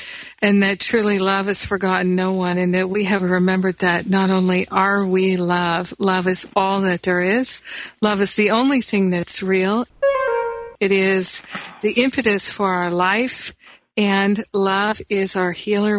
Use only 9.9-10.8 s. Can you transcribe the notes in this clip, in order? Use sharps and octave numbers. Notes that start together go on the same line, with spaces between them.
C#5
C5
A#4